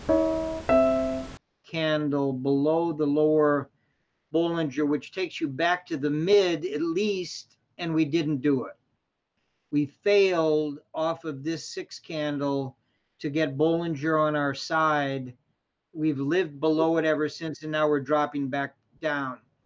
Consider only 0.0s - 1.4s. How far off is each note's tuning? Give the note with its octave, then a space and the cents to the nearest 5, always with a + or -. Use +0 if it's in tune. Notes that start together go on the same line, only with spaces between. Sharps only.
E4 -45 C#5 +20
C4 +0 E5 +0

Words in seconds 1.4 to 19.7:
candle below the lower Bollinger, which takes you back to the mid at least, and we didn't do it. We failed off of this six candle to get Bollinger on our side. We've lived below it ever since, and now we're dropping back down.